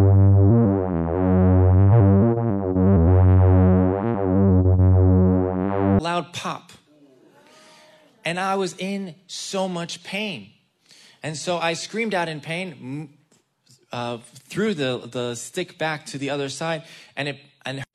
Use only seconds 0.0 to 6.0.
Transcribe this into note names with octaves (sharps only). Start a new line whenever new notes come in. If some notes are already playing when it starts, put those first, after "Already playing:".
Already playing: G2
A#2
G2
F#2
E2
F#2
G2
A#2
G2
A#2
A#2
G2
F#2
F#2
G2
E2
F#2
G2
A#2
G2
F#2
G2
F#2
F#2
F#2
G2